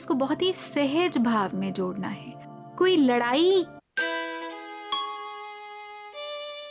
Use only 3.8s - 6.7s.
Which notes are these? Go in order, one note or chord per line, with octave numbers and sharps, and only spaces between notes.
E4 B4 G6
G#4
C#6
D5